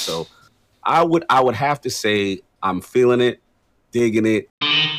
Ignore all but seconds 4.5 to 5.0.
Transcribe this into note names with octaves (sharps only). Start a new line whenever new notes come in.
D3
D#3